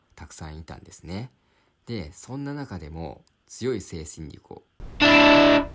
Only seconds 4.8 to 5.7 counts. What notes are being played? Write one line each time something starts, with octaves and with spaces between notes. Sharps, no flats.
D4 E4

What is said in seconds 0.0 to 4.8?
たくさんいたんですね。で、そんな中でも強い精神力を、